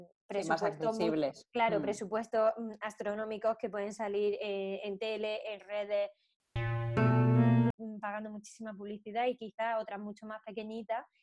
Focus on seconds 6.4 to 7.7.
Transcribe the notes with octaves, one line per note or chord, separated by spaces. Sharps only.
A#2
B2 A3
A#3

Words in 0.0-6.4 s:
presupuestos claro, mm. presupuestos mm, astronómicos que pueden salir eh, en tele, en redes,